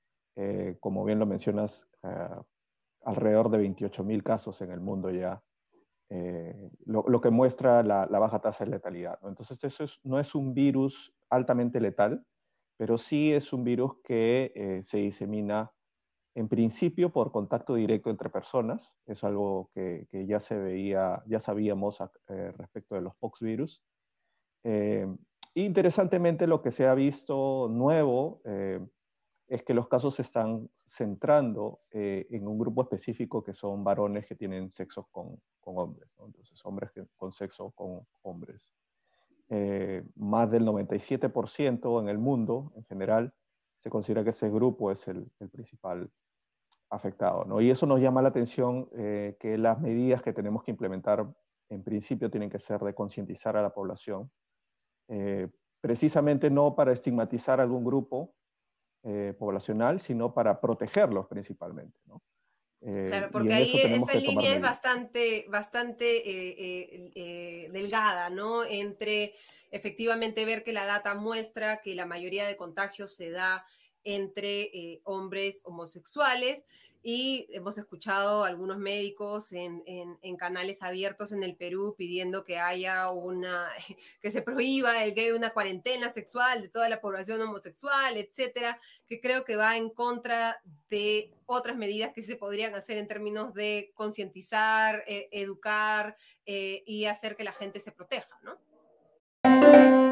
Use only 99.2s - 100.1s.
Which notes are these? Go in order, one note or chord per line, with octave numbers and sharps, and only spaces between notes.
C4
D4
C4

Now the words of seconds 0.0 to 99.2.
eh, como bien lo mencionas, eh, alrededor de 28.000 casos en el mundo ya, lo, que muestra la, baja tasa de letalidad. Entonces, eso no es un virus altamente letal, pero sí es un virus que se disemina en principio por contacto directo entre personas, es algo que, ya se veía, ya sabíamos respecto de los poxvirus, eh, interesantemente, lo que se ha visto nuevo eh, es que los casos se están centrando eh, en un grupo específico que son varones que tienen sexo con, hombres, entonces hombres con sexo con hombres. más del 97% en el mundo en general se considera que ese grupo es el, principal afectado. ¿no? Y eso nos llama la atención que las medidas que tenemos que implementar en principio tienen que ser de concientizar a la población eh, precisamente no para estigmatizar algún grupo eh, poblacional, sino para protegerlos principalmente. ¿no? Eh, claro, porque ahí esa línea es bastante, bastante delgada, ¿no? Entre efectivamente ver que la data muestra que la mayoría de contagios se da entre eh, hombres homosexuales y hemos escuchado algunos médicos en, canales abiertos en el Perú pidiendo que haya una, que se prohíba el gay, una cuarentena sexual de toda la población homosexual, etcétera, que creo que va en contra de otras medidas que se podrían hacer en términos de concientizar, eh, educar eh, y hacer que la gente se proteja, ¿no?